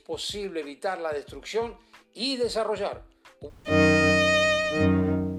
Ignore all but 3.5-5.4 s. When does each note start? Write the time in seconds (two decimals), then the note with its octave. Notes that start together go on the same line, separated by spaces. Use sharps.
3.68 F#2 D#3 D#5
4.72 F#2 D#3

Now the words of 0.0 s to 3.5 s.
posible evitar la destrucción y desarrollar un